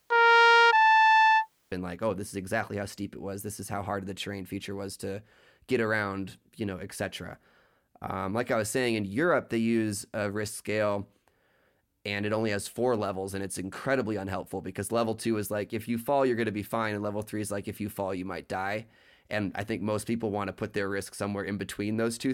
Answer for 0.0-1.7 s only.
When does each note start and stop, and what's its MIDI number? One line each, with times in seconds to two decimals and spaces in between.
0.12 0.71 70
0.73 1.39 81